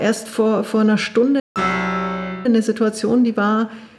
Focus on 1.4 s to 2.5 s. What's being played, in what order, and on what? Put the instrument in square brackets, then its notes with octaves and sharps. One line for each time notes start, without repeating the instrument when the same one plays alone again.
[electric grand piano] C2 F#3 G3 E6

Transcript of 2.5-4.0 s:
eine Situation, die war